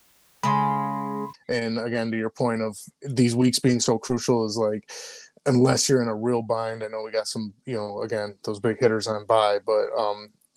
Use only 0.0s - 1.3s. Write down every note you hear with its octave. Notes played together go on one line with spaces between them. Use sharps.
C#3 G#3 B5 C6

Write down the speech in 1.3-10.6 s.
And again, to your point of these weeks being so crucial is like, unless you're in a real bind, I know we got some, you know, again, those big hitters on by, but um,